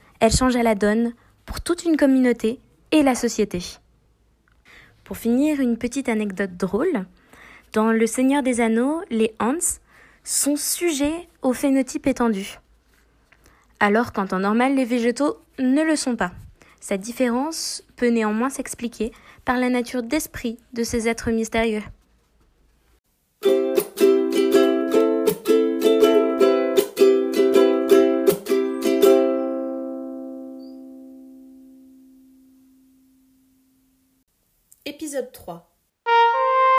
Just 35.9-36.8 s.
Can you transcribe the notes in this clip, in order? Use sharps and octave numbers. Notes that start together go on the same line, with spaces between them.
A#4
C5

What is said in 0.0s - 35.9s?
elle changea la donne pour toute une communauté et la société. Pour finir, une petite anecdote drôle. Dans Le Seigneur des Anneaux, les Hans sont sujets au phénotype étendu, alors qu'en temps normal, les végétaux ne le sont pas. Cette différence peut néanmoins s'expliquer par la nature d'esprit de ces êtres mystérieux. Épisode 3